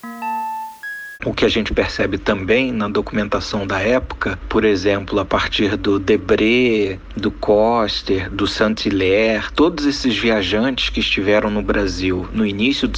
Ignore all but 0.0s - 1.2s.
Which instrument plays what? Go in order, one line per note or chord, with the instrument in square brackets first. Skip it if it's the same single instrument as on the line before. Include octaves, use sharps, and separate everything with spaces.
[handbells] A#3
A5
G#6